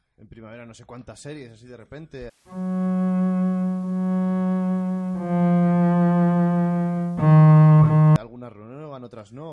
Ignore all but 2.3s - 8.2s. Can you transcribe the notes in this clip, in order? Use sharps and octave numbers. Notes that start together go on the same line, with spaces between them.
F#3
F#3
F3
D#3
D#3